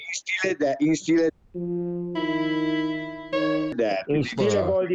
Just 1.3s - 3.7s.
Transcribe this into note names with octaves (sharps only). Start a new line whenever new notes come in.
F3
D#3 E4
D#3 C#5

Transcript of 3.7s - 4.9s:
derby. In stile Ciao. gol di